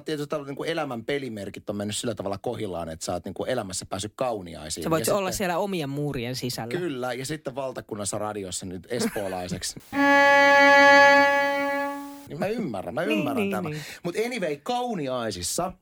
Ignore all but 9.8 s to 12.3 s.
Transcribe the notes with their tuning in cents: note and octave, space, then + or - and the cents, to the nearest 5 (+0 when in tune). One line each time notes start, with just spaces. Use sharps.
C#4 +25